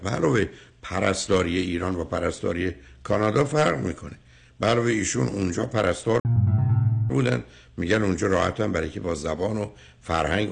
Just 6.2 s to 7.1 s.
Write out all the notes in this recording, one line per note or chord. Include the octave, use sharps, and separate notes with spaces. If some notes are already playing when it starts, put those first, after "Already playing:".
A#2
G2
A2
C3
A2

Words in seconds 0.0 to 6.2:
علاوه پرستاری ایران و پرستاری کانادا فرق می‌کنه. علاوه ایشون اونجا پرستار